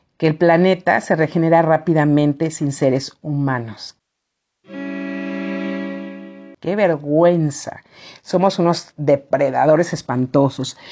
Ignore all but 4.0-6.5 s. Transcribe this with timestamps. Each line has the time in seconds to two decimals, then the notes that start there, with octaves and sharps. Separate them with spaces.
4.69 G3 C#4 E4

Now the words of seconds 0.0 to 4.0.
que el planeta se regenera rápidamente sin seres humanos.